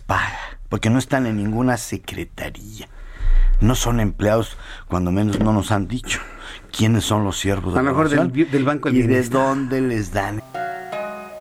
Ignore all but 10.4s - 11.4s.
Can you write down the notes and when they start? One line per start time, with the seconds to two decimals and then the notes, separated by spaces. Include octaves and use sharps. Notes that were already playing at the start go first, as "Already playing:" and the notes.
Already playing: C3
10.54 F#3 F5
10.92 G#3 D#5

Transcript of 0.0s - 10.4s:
paga? Porque no están en ninguna secretaría. No son empleados, cuando menos no nos han dicho quiénes son los siervos de a lo mejor del, del, Banco del Y de dónde les dan